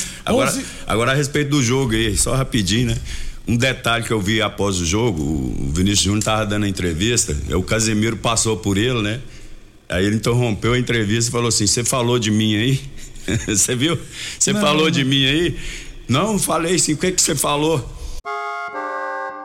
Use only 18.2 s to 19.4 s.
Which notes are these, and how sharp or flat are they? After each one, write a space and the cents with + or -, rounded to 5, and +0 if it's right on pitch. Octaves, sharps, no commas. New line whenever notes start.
G#4 +0 F5 +0 C#6 -30
D4 +20 G4 +0 C5 +45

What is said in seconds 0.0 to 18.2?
Agora, 11 agora a respeito do jogo aí, só rapidinho, né? Um detalhe que eu vi após o jogo, o Vinícius Júnior tava dando a entrevista, é, o Casemiro passou por ele, né? Aí ele interrompeu a entrevista e falou assim: Você falou de mim aí? Você viu? Você falou não. de mim aí? Não, falei sim. O que que você falou?